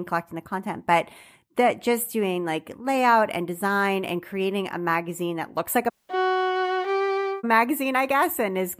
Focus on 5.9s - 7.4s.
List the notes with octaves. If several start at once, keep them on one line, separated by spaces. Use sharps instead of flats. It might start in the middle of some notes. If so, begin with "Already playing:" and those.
F#4
G4